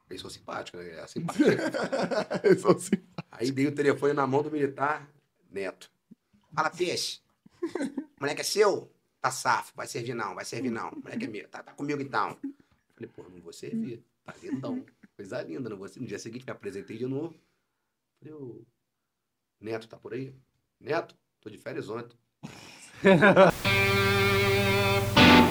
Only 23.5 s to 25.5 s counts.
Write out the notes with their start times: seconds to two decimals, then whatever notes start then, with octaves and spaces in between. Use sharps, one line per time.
23.65 G2 A#2 G3
25.17 F1 E2 B2 D4